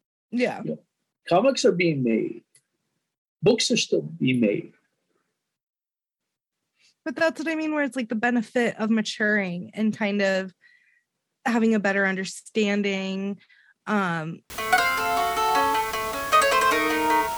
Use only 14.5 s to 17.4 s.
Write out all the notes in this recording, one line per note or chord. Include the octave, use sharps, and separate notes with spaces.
A3
F#5
C4 F5
A4
F#4
A4
C#4
A3
A3
C#4
A3 D#5
C#5
A3 C5
C5
D#4 A#4
A3
A3